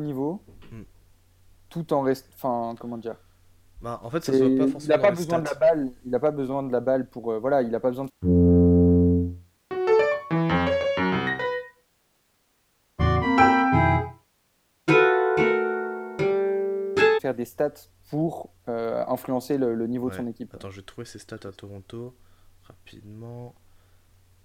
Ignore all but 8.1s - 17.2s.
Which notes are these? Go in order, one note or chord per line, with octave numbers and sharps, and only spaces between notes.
F2
F#4
A4
D5
C#6
E3
F2
C#5
C#5
F#2
C2
A#6
B4
E2 A2 C#3 F#4 D5 C6
A#3 C4 B5
G5 E6
F2 B2 D#3 E4 G#4
F4 F#4 A4 B4
A3 F#4 A#4
G3
G#4 A4 G#5 A5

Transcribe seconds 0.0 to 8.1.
niveau, Mm. tout en rest... enfin comment dire, Bah, en fait, ça se voit pas il forcément n'a pas besoin de la balle, il a pas besoin de la balle pour, euh, voilà, il a pas besoin de